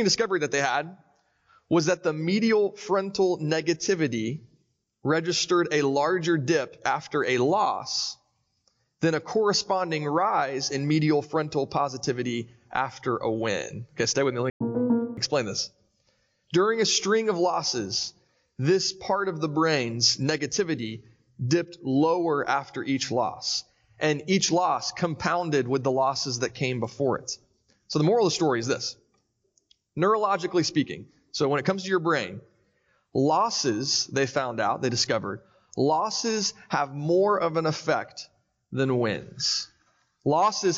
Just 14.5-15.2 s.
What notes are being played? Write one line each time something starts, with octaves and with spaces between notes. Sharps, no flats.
A#2 A#3
B3
A#3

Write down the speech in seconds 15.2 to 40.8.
explain this. During a string of losses, this part of the brain's negativity dipped lower after each loss. And each loss compounded with the losses that came before it. So the moral of the story is this. Neurologically speaking, so when it comes to your brain, losses, they found out, they discovered, losses have more of an effect than wins. Losses